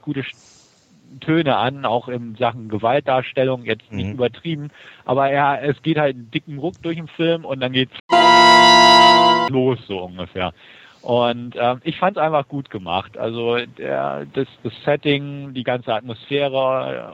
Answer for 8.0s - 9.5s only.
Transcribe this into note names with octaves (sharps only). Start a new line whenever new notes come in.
A#2 E3 F5 B5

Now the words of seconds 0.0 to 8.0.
gute Töne an, auch in Sachen Gewaltdarstellung, jetzt nicht mhm. übertrieben, aber ja, es geht halt einen dicken Ruck durch den Film und dann geht's